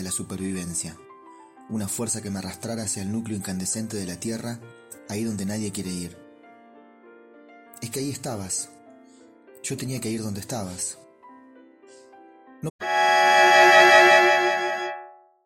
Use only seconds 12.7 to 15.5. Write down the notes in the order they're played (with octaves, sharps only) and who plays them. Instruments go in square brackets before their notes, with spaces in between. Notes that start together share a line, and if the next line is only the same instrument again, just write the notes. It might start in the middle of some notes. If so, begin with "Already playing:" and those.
[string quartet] F#4 D5 E5 G#5 G#6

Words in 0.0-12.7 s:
la supervivencia? Una fuerza que me arrastrara hacia el núcleo incandescente de la Tierra, ahí donde nadie quiere ir. Es que ahí estabas. Yo tenía que ir donde estabas. No